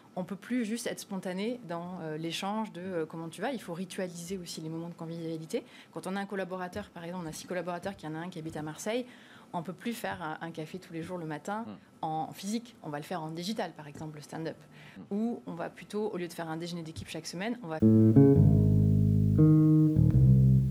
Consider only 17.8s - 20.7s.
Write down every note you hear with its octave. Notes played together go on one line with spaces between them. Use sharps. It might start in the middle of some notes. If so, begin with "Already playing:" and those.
A2
C#3
G#1
D#3
D#1
C2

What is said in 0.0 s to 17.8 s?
on peut plus juste être spontané dans euh, l'échange de euh, comment tu vas. Il faut ritualiser aussi les moments de convivialité. Quand on a un collaborateur, par exemple, on a six collaborateurs, qui en a un qui habite à Marseille, on peut plus faire un, un café tous les jours le matin Mm. en physique. On va le faire en digital, par exemple, le stand-up. Ou on va plutôt, au lieu de faire un déjeuner d'équipe chaque semaine, on va